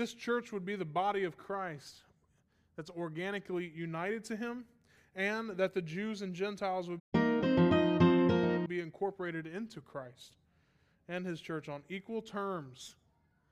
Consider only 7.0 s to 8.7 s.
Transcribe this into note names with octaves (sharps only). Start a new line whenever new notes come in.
A#3 D#4 A#4
C4 C5
F3
D#4 D#5
F3 C4 C5
A#3 A#4
D#4